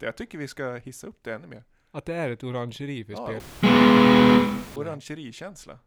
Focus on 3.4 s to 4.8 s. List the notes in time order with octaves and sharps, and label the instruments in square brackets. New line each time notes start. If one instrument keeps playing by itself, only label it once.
[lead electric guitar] G#3 B3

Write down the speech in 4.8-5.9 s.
orangerikänsla.